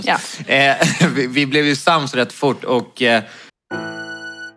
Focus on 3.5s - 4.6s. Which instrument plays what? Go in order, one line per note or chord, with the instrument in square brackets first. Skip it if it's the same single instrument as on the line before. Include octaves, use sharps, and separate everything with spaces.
[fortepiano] A2 E3 [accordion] F#6